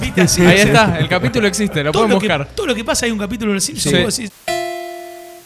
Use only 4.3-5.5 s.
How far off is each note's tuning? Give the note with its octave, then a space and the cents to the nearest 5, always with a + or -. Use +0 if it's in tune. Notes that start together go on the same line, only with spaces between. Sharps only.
F4 +0 E5 +0